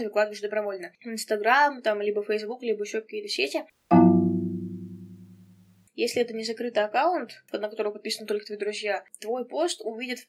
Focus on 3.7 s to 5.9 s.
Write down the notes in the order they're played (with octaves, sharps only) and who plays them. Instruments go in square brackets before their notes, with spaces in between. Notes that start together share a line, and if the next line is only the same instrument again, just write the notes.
[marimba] G#2 F3 F#3 B3 E4 F5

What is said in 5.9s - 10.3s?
Если это не закрытый аккаунт, на который подписаны только твои друзья, твой пост увидит, в